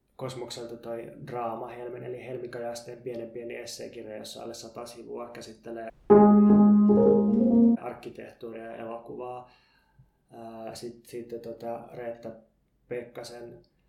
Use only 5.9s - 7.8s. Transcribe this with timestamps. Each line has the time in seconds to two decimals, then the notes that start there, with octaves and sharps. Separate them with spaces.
6.10 G#3 G#4
6.50 G#3 G#4
6.89 G#4
6.97 A#4
7.05 G#3 G#4
7.28 A#3
7.39 C4
7.51 A#3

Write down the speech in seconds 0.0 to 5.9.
Kosmokselta toi draama Helmen, eli Helmi Kajasteen pienen pieni esseekirja, jossa alle sata sivua käsittelee